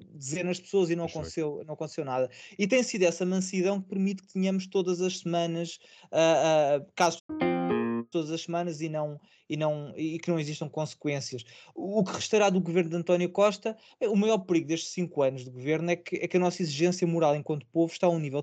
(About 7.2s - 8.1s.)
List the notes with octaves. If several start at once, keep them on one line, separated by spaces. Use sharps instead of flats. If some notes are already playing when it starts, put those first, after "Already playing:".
D#4
F3 C4 F4
A#2 G#4